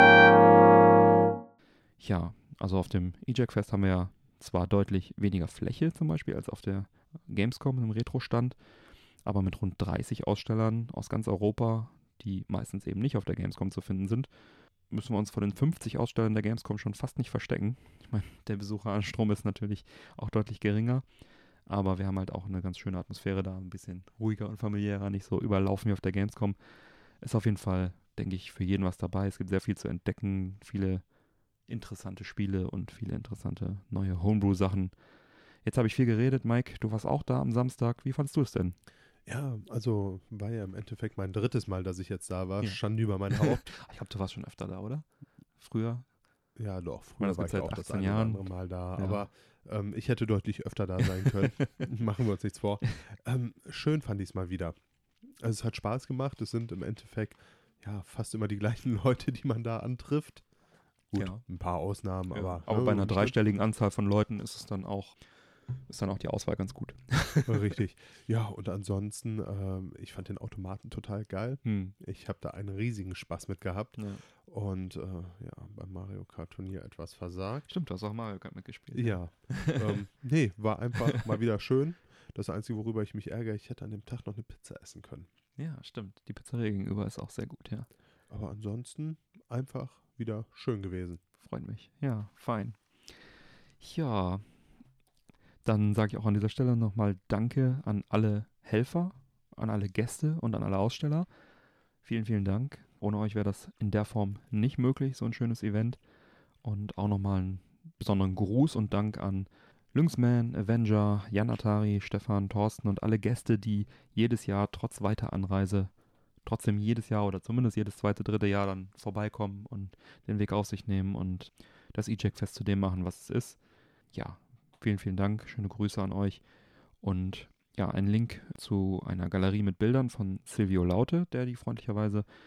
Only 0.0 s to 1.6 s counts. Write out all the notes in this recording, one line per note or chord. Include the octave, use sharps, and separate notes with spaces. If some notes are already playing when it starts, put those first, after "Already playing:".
Already playing: G#2 F3 A#3 C#4 G5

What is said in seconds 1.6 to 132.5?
Ja, also auf dem EJAC Fest haben wir ja zwar deutlich weniger Fläche zum Beispiel als auf der Gamescom im Retro-Stand aber mit rund 30 Ausstellern aus ganz Europa, die meistens eben nicht auf der Gamescom zu finden sind, müssen wir uns vor den 50 Ausstellern der Gamescom schon fast nicht verstecken. Ich meine, der Besucheranstrom ist natürlich auch deutlich geringer, aber wir haben halt auch eine ganz schöne Atmosphäre da, ein bisschen ruhiger und familiärer, nicht so überlaufen wie auf der Gamescom. Ist auf jeden Fall, denke ich, für jeden was dabei. Es gibt sehr viel zu entdecken, viele interessante Spiele und viele interessante neue Homebrew-Sachen. Jetzt habe ich viel geredet. Mike, du warst auch da am Samstag. Wie fandest du es denn? Ja, also war ja im Endeffekt mein drittes Mal, dass ich jetzt da war. Ja. Schande über mein Haupt. ich glaube, du warst schon öfter da, oder? Früher? Ja, doch. Früher das war ich auch 18 das eine Jahren. andere Mal da. Ja. Aber ähm, ich hätte deutlich öfter da sein können. Machen wir uns nichts vor. Ähm, schön fand ich es mal wieder. Also es hat Spaß gemacht. Es sind im Endeffekt ja, fast immer die gleichen Leute, die man da antrifft. Gut, Ja. ein paar Ausnahmen, aber. aber ja, bei einer dreistelligen Anzahl von Leuten ist es dann auch, ist dann auch die Auswahl ganz gut. Richtig. Ja, und ansonsten, ähm, ich fand den Automaten total geil. Hm. Ich habe da einen riesigen Spaß mit gehabt Ja. und äh, ja, beim Mario Kart Turnier etwas versagt. Stimmt, du hast auch Mario Kart mitgespielt. Ja, ähm, nee, war einfach mal wieder schön. Das Einzige, worüber ich mich ärgere, ich hätte an dem Tag noch eine Pizza essen können. Ja, stimmt. Die Pizzeria gegenüber ist auch sehr gut, ja. Aber ansonsten einfach wieder schön gewesen. Freut mich. Ja, fein. Ja, dann sage ich auch an dieser Stelle nochmal Danke an alle Helfer, an alle Gäste und an alle Aussteller. Vielen, vielen Dank. Ohne euch wäre das in der Form nicht möglich, so ein schönes Event. Und auch nochmal einen besonderen Gruß und Dank an Lynxman, Avenger, Jan Atari, Stefan, Thorsten und alle Gäste, die jedes Jahr trotz weiter Anreise trotzdem jedes Jahr oder zumindest jedes zweite, dritte Jahr dann vorbeikommen und den Weg auf sich nehmen und das E-Jack-Fest zu dem machen, was es ist. Ja, vielen, vielen Dank. Schöne Grüße an euch. Und ja, ein Link zu einer Galerie mit Bildern von Silvio Laute, der die freundlicherweise